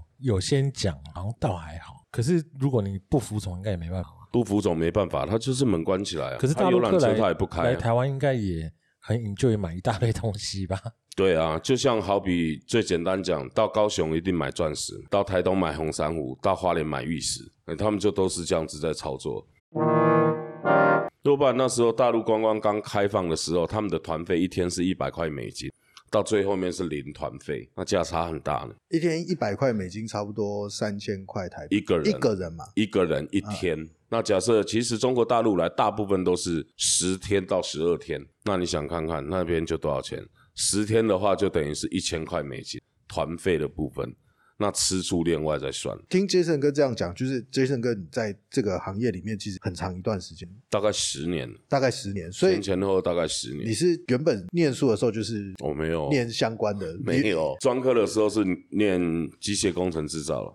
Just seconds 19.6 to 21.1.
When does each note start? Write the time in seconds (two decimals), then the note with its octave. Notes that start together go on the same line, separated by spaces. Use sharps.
19.75 A#2 D#3 E3
20.63 A#1 D#3 G3 C#4 F4 D5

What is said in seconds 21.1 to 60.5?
多半那时候大陆观光刚开放的时候，他们的团费一天是一百块美金，到最后面是零团费，那价差很大呢。一天一百块美金，差不多三千块台币一个人一个人嘛。一个人一天。那假设其实中国大陆来大部分都是十天到十二天，那你想看看那边就多少钱？十天的话就等于是一千块美金团费的部分，那吃住另外再算，听 Jason 哥这样讲，就是 Jason 哥你在这个行业里面其实很长一段时间，大概十年，大概十年，所以前前后后大概十年你。是原本念书的时候就是我没有念相关的，没有专科的时候是念机械工程制造了。